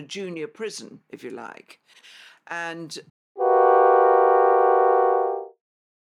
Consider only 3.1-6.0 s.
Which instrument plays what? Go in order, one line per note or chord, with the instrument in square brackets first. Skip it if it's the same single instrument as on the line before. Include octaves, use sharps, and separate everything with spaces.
[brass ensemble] F#4 G4 A#4 B4 D#5 F5